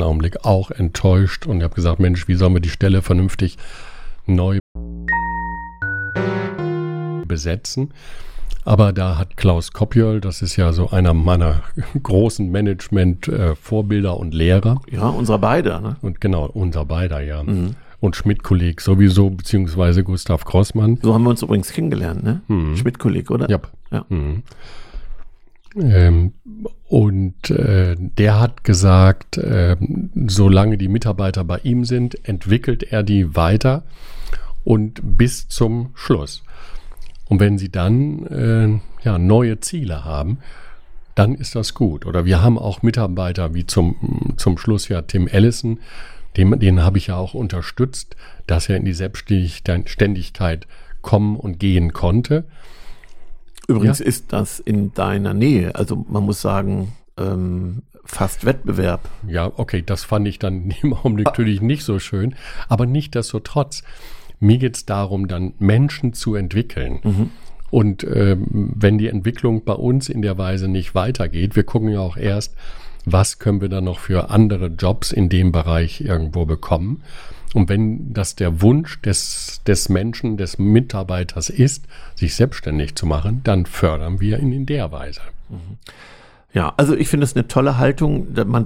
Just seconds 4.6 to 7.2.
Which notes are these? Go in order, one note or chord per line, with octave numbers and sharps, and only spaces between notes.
A#1
A#5 A#6
G2 F#6
A2 E3 F#3 G3
D#3 F4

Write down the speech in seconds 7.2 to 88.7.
besetzen? Aber da hat Klaus Kopjol, das ist ja so einer meiner großen Management-Vorbilder und Lehrer, Ja, unserer beide, ne? und genau, unser beider, ja, und Schmidt-Kolleg sowieso, beziehungsweise Gustav Grossmann. So haben wir uns übrigens kennengelernt, ne? Schmidt-Kolleg, oder? Ja. Ja. Ähm, und äh, der hat gesagt, äh, solange die Mitarbeiter bei ihm sind, entwickelt er die weiter und bis zum Schluss. Und wenn sie dann äh, ja, neue Ziele haben, dann ist das gut. Oder wir haben auch Mitarbeiter wie zum, zum Schluss ja Tim Ellison, den, den habe ich ja auch unterstützt, dass er in die Selbstständigkeit kommen und gehen konnte. Übrigens ist das in deiner Nähe. Also man muss sagen, ähm, fast Wettbewerb. Ja, okay, das fand ich dann im Augenblick natürlich nicht so schön. Aber nichtsdestotrotz, mir geht es darum, dann Menschen zu entwickeln. Und ähm, wenn die Entwicklung bei uns in der Weise nicht weitergeht, wir gucken ja auch erst, was können wir dann noch für andere Jobs in dem Bereich irgendwo bekommen. Und wenn das der Wunsch des, des Menschen, des Mitarbeiters ist, sich selbstständig zu machen, dann fördern wir ihn in der Weise. Ja, also ich finde es eine tolle Haltung. Man